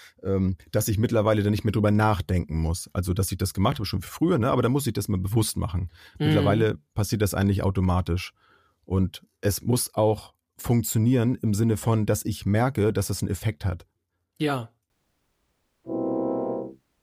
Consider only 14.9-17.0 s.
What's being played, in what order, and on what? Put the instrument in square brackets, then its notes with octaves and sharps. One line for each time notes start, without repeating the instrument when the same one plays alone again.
[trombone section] C2 B2 A#3 C4 E4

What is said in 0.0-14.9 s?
ähm, dass ich mittlerweile dann nicht mehr drüber nachdenken muss. Also, dass ich das gemacht habe schon früher, ne? aber da muss ich das mal bewusst machen. Mhm. Mittlerweile passiert das eigentlich automatisch. Und es muss auch funktionieren im Sinne von, dass ich merke, dass das einen Effekt hat. Ja.